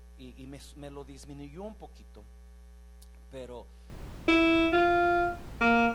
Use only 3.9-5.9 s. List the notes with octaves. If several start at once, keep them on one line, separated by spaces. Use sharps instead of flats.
E4
F4
A#3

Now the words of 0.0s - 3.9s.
y, me, lo disminuyó un poquito, pero...